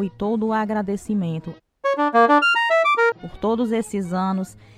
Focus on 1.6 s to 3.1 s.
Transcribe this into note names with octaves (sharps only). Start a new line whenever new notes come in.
C#5
D4
A#3
D4
F6
A#5
E5
D6
A#4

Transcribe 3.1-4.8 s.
por todos esses anos